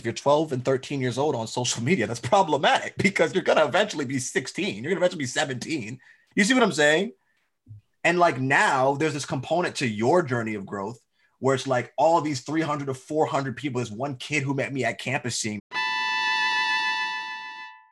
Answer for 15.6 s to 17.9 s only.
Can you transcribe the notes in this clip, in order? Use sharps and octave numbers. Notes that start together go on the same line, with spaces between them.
A5 B5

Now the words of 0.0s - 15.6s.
If you're 12 and 13 years old on social media, that's problematic because you're gonna eventually be 16. You're gonna eventually be 17. You see what I'm saying? And like now, there's this component to your journey of growth where it's like all these 300 to 400 people. There's one kid who met me at campus seeing